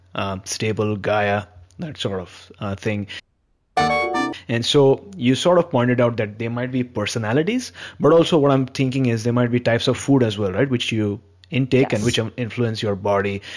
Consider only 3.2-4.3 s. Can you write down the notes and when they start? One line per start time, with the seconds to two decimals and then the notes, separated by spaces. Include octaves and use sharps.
3.77 D#2 D#3 A4 A#4 D5 F#5
3.90 D5 C#6
4.02 F4 F#4
4.14 C3 D4 E4 D5